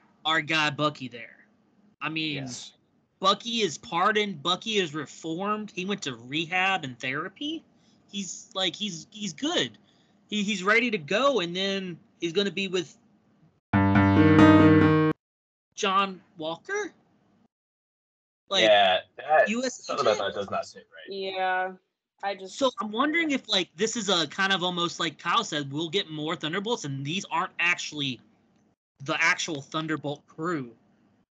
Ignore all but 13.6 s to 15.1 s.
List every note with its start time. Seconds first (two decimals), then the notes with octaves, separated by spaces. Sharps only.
13.73 G2
13.95 G2
14.16 D#3
14.38 G2 D#4
14.60 D#3
14.81 D#3